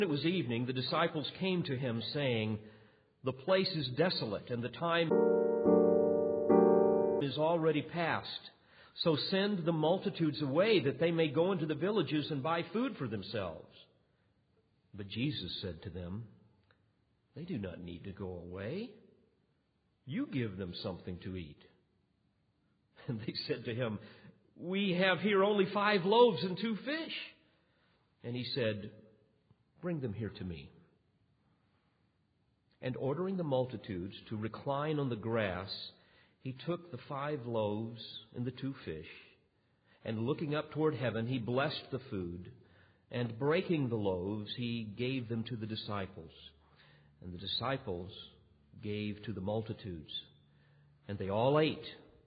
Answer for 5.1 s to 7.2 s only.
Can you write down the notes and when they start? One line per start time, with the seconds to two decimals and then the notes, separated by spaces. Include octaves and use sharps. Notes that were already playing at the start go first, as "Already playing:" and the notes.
Already playing: F#3 A3 D4 G4 A#4
5.65 F#3 A3 D4 G4 A#4
6.49 F#3 A3 D4 G4 A#4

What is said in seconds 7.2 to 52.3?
is already past. So send the multitudes away, that they may go into the villages and buy food for themselves. But Jesus said to them, They do not need to go away. You give them something to eat. And they said to him, We have here only five loaves and two fish. And he said, Bring them here to me. And ordering the multitudes to recline on the grass, he took the five loaves and the two fish, and looking up toward heaven, he blessed the food, and breaking the loaves, he gave them to the disciples. And the disciples gave to the multitudes. And they all ate